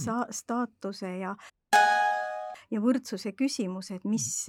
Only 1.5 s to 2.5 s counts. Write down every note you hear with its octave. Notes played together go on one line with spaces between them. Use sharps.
D#5 F#5 G#5